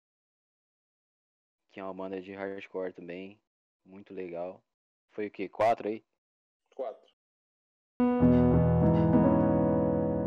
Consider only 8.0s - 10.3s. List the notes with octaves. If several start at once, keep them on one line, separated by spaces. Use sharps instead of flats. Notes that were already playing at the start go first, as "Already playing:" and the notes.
Already playing: B3
E2 B2
E2 B2
G#2 E3
G#2 E3 B3
C#4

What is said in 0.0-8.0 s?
Que é uma banda de hardcore também. Muito legal. Foi o quê? Quatro aí? Quatro.